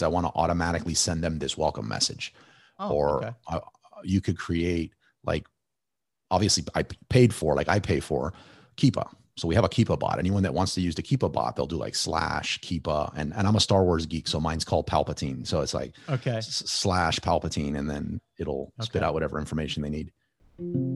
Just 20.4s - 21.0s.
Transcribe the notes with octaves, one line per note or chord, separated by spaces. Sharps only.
F3
C3